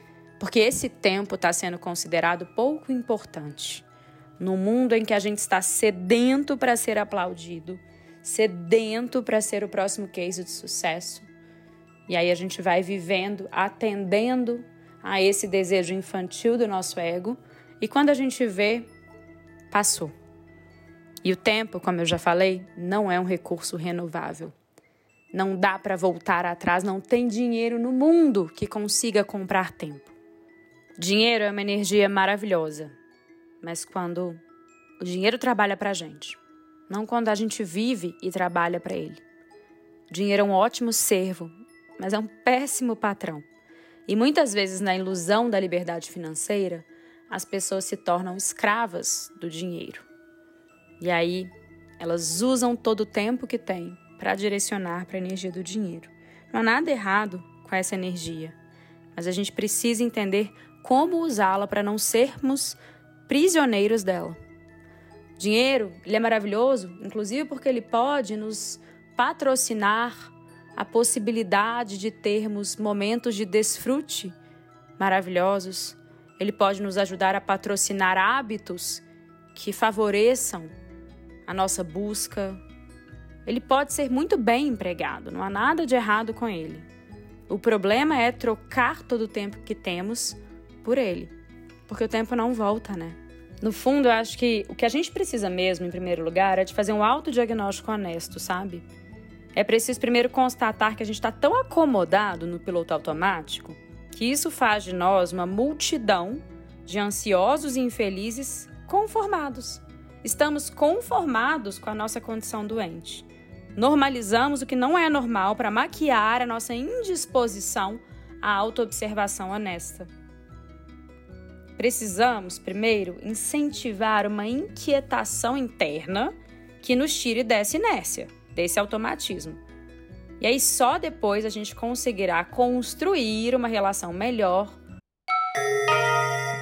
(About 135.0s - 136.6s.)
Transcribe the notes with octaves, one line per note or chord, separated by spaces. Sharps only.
F#5 E6
C3 G#4 A4 F5 A#6 B6
A#4 D#5 A#5